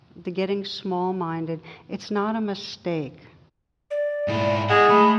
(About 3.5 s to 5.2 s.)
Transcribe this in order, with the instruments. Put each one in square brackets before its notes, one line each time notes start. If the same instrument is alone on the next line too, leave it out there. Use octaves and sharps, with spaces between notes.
[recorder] D5
[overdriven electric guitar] G#2 E4
[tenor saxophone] G#3 [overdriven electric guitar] E4 F#5
[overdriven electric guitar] A3 [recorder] B5